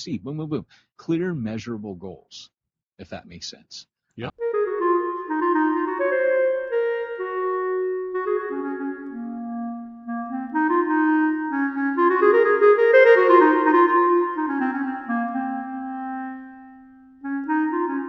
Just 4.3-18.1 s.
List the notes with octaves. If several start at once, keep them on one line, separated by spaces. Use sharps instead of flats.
A#4
G#4
F#4
F4
D#4
F4
D#4
F4
F#4
C#5
C5
A#4
F#4
F#4
G#4
F#4
C#4
C#4
C#4
A#3
A#3
C4
D#4
F4
D#4
C#4
C#4
F4
F#4
G#4
A#4
G#4
G#4
A#4
C5
A#4
F#4
F4
D#4
D#4
F4
F4
D#4
C#4
C4
C#4
C4
A#3
C4
C#4
D#4
F4
C#4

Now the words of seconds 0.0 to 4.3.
see. Boom, boom, boom. Clear, measurable goals, if that makes sense. Yep.